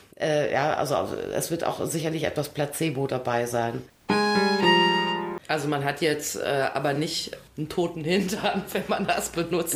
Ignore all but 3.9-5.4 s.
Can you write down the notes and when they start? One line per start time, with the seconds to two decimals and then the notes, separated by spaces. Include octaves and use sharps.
4.09 G#3 G#5
4.35 G3
4.61 F3 A#5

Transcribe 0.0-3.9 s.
äh, ja, also es wird auch sicherlich etwas Placebo dabei sein.